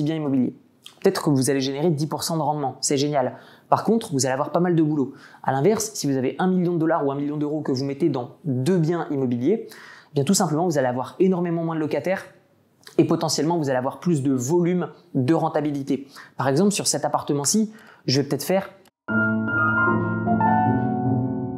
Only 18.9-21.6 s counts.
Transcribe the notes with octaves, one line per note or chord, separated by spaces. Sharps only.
A2 A3 F6
A2 A3 F6
D#6
F6
C6
A2 F3 A3 A#5
A2 F3 A3 F5
A5
F#5
C3 F#3 A3
C3 F#3 A3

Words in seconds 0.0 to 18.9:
biens immobiliers. Peut-être que vous allez générer 10% de rendement, c'est génial. Par contre, vous allez avoir pas mal de boulot. À l'inverse, si vous avez 1 million de dollars ou 1 million d'euros que vous mettez dans deux biens immobiliers, eh bien tout simplement, vous allez avoir énormément moins de locataires et potentiellement vous allez avoir plus de volume de rentabilité. Par exemple, sur cet appartement-ci, je vais peut-être faire